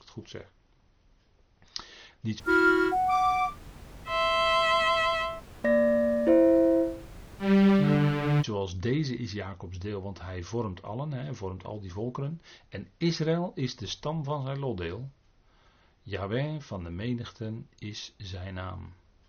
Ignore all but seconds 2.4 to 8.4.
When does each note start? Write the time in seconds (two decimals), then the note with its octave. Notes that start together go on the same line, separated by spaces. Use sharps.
2.46 E4 F#4 F6
2.92 F#5
3.09 D6
4.08 E5 C6
5.64 A#3 D5 A#6
6.27 E4 C5 E5
7.38 G3
7.78 D3